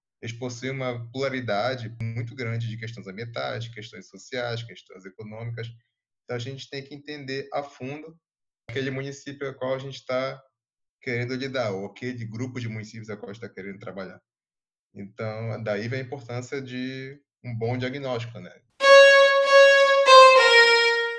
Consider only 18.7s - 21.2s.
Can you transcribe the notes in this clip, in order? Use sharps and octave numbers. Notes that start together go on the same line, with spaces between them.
C#5
C#5
C5
A#4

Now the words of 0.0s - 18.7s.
eles possuem uma pluralidade muito grande de questões ambientais, questões sociais, questões econômicas. Então a gente tem que entender a fundo aquele município a qual a gente está querendo lidar, ou aquele grupo de municípios a qual está querendo trabalhar. Então, daí vem a importância de um bom diagnóstico, né?